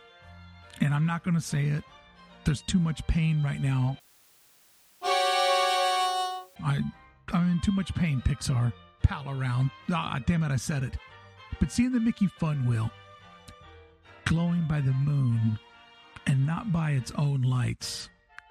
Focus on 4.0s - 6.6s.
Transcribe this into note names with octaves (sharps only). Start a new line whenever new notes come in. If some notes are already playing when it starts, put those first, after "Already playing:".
F#4 G4 C#5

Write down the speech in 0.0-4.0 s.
and I'm not going to say it, there's too much pain right now.